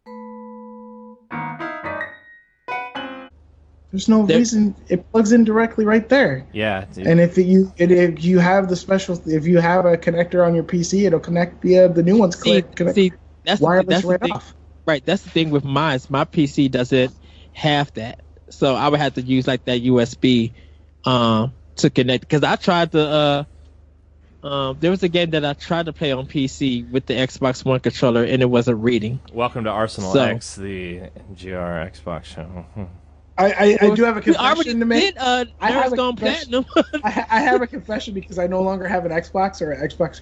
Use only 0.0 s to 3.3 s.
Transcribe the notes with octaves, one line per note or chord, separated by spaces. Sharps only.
A3 B4 B5
G#2 D#3 A#3 B3
D#4 E4 F5
G1 A2 D#4 D5 D#5 B6
A#6
B4 F#5
C#2 C4 G#5 F#6 F#7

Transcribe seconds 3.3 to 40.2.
There's no There- reason it plugs in directly right there. yeah. dude. And if you and if you have the special, if you have a connector on your PC, it'll connect via the new ones. See, Connect, connect see that's the, wireless that's the right thing. off. Right, that's the thing with mine. My PC doesn't have that, so I would have to use like that USB um, to connect. Because I tried to. Uh, um, there was a game that I tried to play on PC with the Xbox One controller, and it wasn't reading. Welcome to Arsenal So- X, the GR Xbox show. I, I, I do have a confession to make. did. Uh, I have a Gone confession. Platinum. I, I have a confession because I no longer have an Xbox or an Xbox